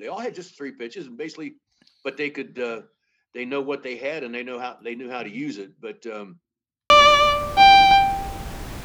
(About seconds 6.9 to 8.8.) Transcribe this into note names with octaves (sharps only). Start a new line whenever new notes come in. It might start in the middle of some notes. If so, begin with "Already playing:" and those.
Already playing: D5
G5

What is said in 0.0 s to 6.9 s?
They all had just three pitches and basically, but they could uh, they know what they had and they know how they knew how to use it. But um,